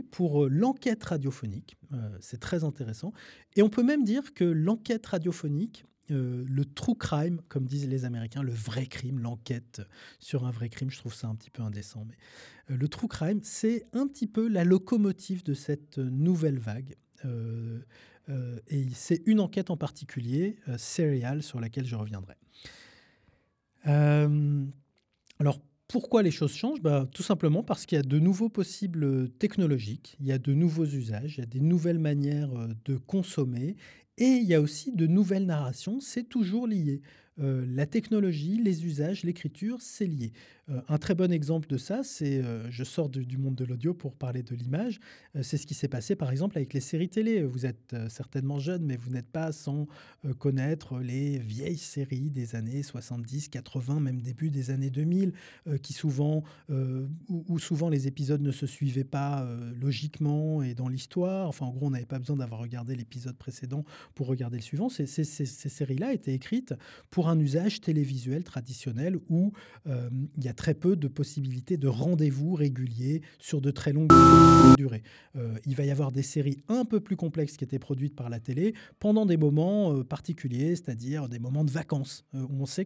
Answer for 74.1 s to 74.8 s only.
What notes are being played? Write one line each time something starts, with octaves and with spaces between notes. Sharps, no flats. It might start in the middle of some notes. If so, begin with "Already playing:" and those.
Already playing: E2 C3 E3 E6
E3
C3